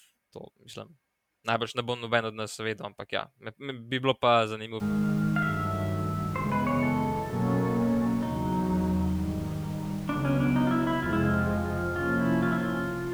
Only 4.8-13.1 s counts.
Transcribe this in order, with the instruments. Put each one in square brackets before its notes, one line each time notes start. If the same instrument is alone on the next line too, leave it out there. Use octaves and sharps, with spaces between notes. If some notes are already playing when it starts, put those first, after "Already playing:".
Already playing: [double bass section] G#2 D#3 G#3 [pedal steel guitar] F5
[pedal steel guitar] F5
[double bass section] G2 D#3 F#3 A3 [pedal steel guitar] E5
[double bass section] F#2 C#3 E3 G#3 B3 [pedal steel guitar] C5
[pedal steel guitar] B4
C#5
A4
[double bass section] B2 F#3 A#3 C#4
[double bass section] E2 C#3 F#3 [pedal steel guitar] D#4
[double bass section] G#2 D#3 G3
[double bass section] C#2 C#3 F#3 B3 [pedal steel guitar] D4
[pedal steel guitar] C#4
D4
D#4
F4
E4
E4
[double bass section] F2 C3 F3 G#3 [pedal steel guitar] F4
[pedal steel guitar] E4
F4
[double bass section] C3 F3 A#3 C#4 [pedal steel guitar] F4
[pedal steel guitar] E4
F4
E4
F4